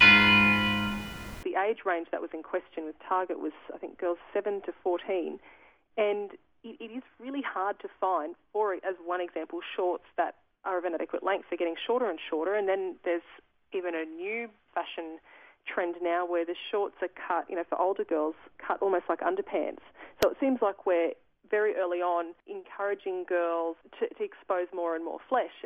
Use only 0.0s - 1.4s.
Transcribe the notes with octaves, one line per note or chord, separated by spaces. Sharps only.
G#2 F4 B4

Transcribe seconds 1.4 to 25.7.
the age range that was in question with Target was, I think, girls 7 to 14. And it, it is really hard to find, for as one example, shorts that are of an adequate length. They're getting shorter and shorter. And then there's even a new fashion trend now where the shorts are cut, you know, for older girls, cut almost like underpants. So it seems like we're very early on encouraging girls to, to, expose more and more flesh,